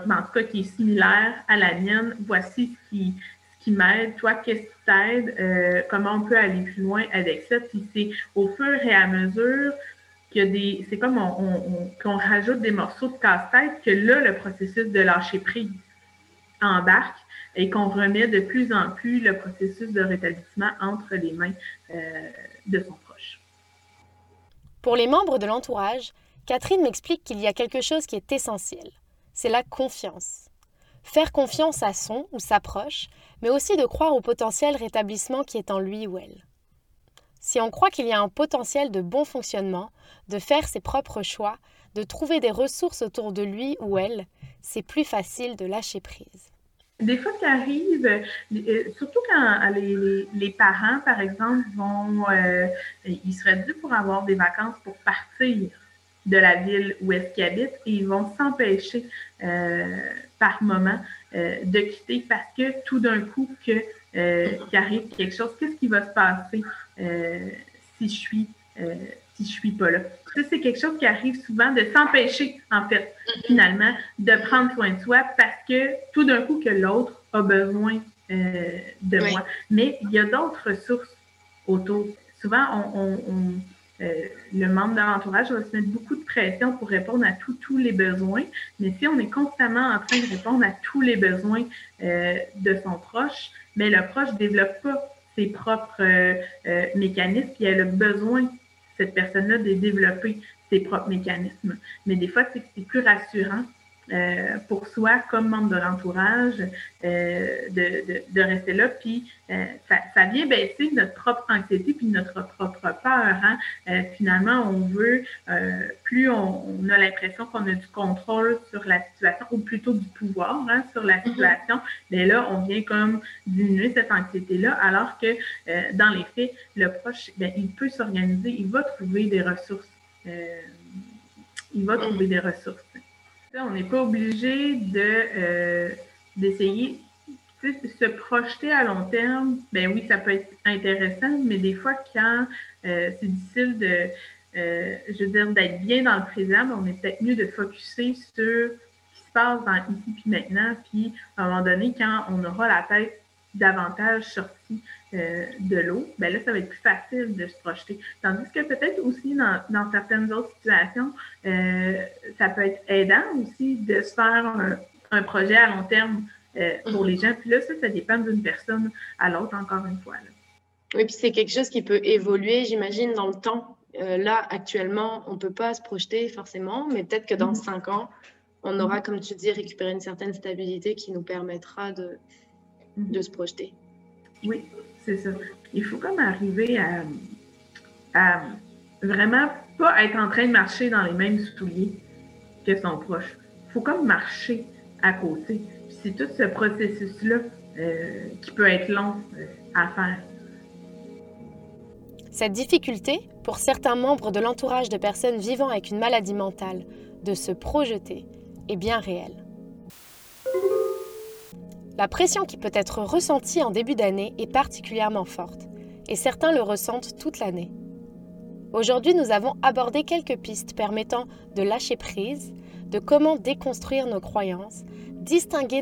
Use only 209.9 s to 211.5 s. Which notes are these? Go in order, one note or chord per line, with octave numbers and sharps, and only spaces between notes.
C5
F#4
G4
A4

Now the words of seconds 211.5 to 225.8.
La pression qui peut être ressentie en début d'année est particulièrement forte, et certains le ressentent toute l'année. Aujourd'hui, nous avons abordé quelques pistes permettant de lâcher prise, de comment déconstruire nos croyances, distinguer